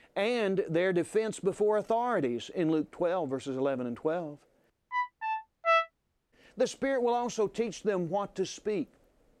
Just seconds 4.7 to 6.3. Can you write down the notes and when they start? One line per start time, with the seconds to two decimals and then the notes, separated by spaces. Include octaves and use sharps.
4.92 B5
5.22 A5
5.66 E5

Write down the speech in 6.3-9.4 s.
The Spirit will also teach them what to speak